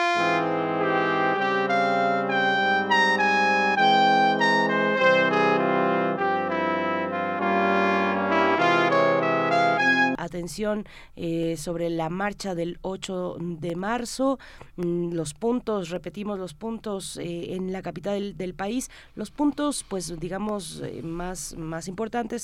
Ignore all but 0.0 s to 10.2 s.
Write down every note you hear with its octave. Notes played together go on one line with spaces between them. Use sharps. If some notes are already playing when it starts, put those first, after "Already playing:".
Already playing: F4
G#2 E3 G#3 C4
G4
C#3 G3 C4 G4
F5
G5
G#2 G3 C4
A#5
G#5
E3 G#3 C4 G5
A#5
C5
C3 E3 G3 C4 C5
G#4
F4
G2 F3 C4 G4
E4
F4
G2 G3 A#3 C#4 F4
E4
C3 E3 G#3 F4
C#5
E5
F5
C3 F3 C4 G#5